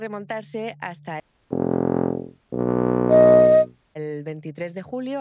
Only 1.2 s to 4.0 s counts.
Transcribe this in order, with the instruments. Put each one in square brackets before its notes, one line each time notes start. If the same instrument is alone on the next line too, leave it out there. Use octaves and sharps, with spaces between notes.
[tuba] F1
B1
[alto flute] D#5